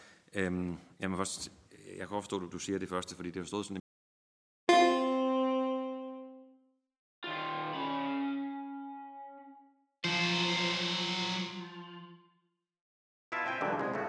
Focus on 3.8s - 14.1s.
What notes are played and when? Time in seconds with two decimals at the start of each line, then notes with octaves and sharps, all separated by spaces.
4.69 C4 F4
7.24 D#3 F4
7.73 C#4 B5
10.04 F3 F#3 C5
13.32 B2 E4 F4 E5 A5
13.46 C4 E5 G5 G#5
13.61 C#2 G2 B2 D3 E3 F#3
13.79 C2 G#3
13.94 A2 C#3 A3 F#4